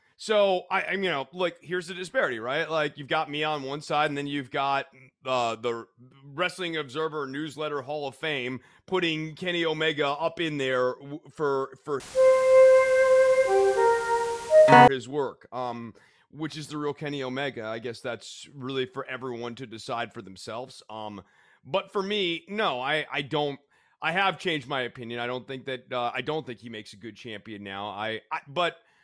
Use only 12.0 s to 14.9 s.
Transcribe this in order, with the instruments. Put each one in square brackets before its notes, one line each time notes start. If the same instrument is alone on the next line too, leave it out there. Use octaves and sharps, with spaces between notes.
[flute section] C5
G4
A#4
D#5
[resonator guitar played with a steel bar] C#3 B3 [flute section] A#5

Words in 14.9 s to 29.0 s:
his work um which is the real Kenny Omega. I guess that's really for everyone to decide for themselves. Um, but for me, no, I I don't. I have changed my opinion. I don't think that uh, I don't think he makes a good champion now. I, I but